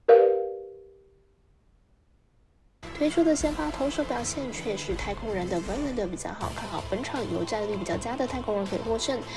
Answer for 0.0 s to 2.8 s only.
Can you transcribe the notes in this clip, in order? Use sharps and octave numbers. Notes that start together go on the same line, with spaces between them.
G4 A#4 B4 D5 F5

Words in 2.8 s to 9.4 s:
推出的先发投手表现却是太空人的 v e r n 比较好，看好本场有战力比较佳的太空人可以获胜。